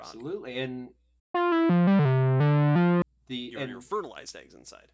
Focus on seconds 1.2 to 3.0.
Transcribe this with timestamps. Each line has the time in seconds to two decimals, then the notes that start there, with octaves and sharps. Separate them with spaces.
1.34 F4
1.52 E4
1.69 F3
1.87 G3
1.99 D3
2.05 C3
2.40 D3
2.76 F3